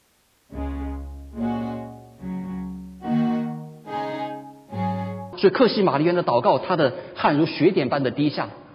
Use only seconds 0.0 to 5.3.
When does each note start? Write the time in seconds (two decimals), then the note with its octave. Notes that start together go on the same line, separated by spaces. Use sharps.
0.52 C#2 C#3 G#3
1.36 A#2 G#3 C#4 F#4
2.19 C#2 C#3 F#3
3.03 D#3 A#3 F#4
3.87 C#3 G#3 D#4 G#4
4.70 G#2 F#3 C#4 G#4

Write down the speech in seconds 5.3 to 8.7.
所以克西玛丽园的祷告，他的汗如雪点般的滴下，